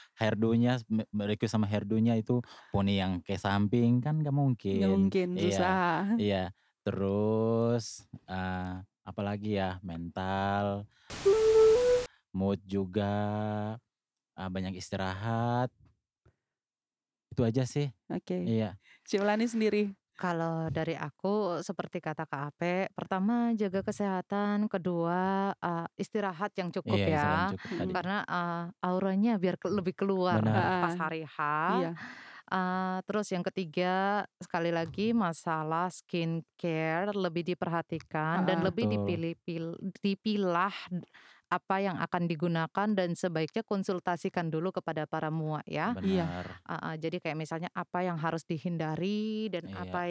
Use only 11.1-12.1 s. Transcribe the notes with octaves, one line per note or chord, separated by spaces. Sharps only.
G4
A4
A4
B4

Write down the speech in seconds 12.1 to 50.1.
mood juga, eee, banyak istirahat. Itu aja sih. Oke. Iya. Cemelani sendiri? Kalau dari aku seperti kata Kak Ape, pertama jaga kesehatan, kedua, eee, istirahat yang cukup Iya, istirahat ya. yang cukup tadi. Karena, eee, auranya biar ke lebih keluar Benar. pas Heeh. hari H. Iya. Eee, terus yang ketiga, sekali lagi masalah skincare lebih diperhatikan dan Heeh. lebih Betul. dipilih pil dipilah apa yang akan digunakan dan sebaiknya konsultasikan dulu kepada para MUA ya. Iya. Benar. Heeh, jadi kayak misalnya apa yang harus dihindari dan apa Iya.